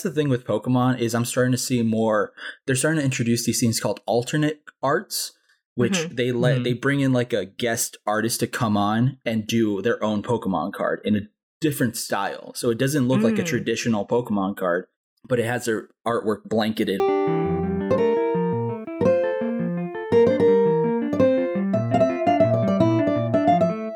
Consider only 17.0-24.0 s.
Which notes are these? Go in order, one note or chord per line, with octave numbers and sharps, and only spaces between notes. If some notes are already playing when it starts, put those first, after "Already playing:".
Already playing: G4
D4
E3
F2
G3
D4
C5
A3 A#4
E4
F3
A#2
A3
E4
A#4
F4 C5
A4
A#3
F3
F4
A4
A#3 A#4
D4 C5
A#4
G3
E3
A#3
D4
D5
C4 C5
F4
G3
A#2 E5
C4 F5
E5
F4
D4 F5
A#2 E5
D5
G3
D5
A#2 E4
D4
D5
A#2
D4 E5
F3 F5
E5
A3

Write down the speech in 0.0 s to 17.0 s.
the thing with Pokemon is I'm starting to see more. They're starting to introduce these things called alternate arts, which Mhm. they let Mhm. they bring in like a guest artist to come on and do their own Pokemon card in a different style. So it doesn't look like a Mm. traditional Pokemon card, but it has their artwork blanketed